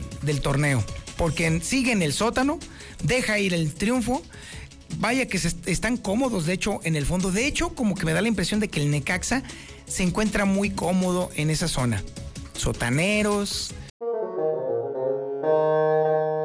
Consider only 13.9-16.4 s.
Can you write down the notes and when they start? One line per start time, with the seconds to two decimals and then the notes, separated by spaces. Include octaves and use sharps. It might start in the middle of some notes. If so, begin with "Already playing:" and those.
14.01 A#3
14.13 A3
14.22 F#3
14.38 D#3
14.53 C3
14.67 A#2
14.83 C#3
14.94 C3
15.06 C#3
15.43 D#3
16.04 D#3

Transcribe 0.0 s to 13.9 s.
del, torneo, porque siguen el sótano, deja ir el triunfo. Vaya que están cómodos, de hecho, en el fondo. De hecho, como que me da la impresión de que el Necaxa se encuentra muy cómodo en esa zona. Sotaneros,